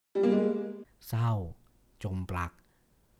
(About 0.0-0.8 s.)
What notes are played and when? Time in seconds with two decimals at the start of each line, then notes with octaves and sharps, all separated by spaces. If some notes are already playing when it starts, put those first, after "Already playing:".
0.15 G3
0.23 A#3
0.31 G#3